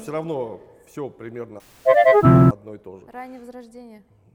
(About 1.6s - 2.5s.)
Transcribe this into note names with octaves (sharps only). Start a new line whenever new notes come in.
C5 E5
D5 F5
C5 E5
G#4
D2 C3 F3 E4